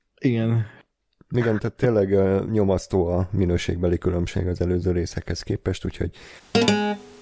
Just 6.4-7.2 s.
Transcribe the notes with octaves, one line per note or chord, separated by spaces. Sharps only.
A#3
B2
G#3